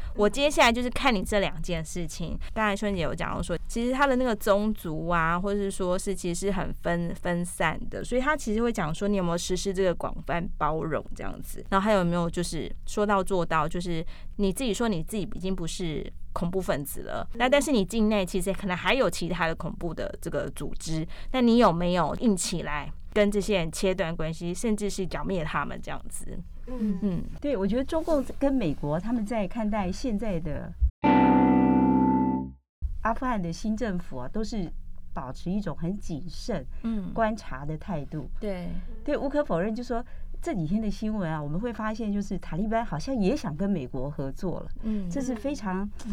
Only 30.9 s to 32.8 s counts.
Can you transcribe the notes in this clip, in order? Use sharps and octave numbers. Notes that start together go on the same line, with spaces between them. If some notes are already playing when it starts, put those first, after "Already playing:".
C2 B3 D4